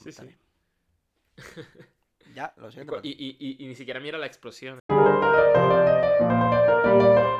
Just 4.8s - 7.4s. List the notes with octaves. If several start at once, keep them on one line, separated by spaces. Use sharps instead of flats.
D3 G3 G#4
A#4
C5
A#4
D#5
D5
C3 F3 C5
D5
D#5
D5
A#2 F3
C5
C5
D5
A#4
A#2 G3 D5
D5
C5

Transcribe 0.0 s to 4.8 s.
sí, está sí. bien. Ya, lo siento. y, y- y- y ni siquiera mira la explosión,